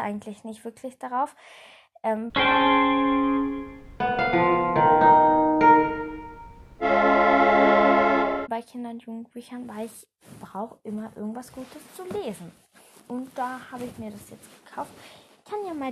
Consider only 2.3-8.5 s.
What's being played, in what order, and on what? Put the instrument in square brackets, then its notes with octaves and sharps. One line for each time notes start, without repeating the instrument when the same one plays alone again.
[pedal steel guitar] C#4 G#4 C5 G5 A5
[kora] B3
F5
F3
D#3
D#4
A#4
[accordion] G#3 C#4 F4 A4 E5 F5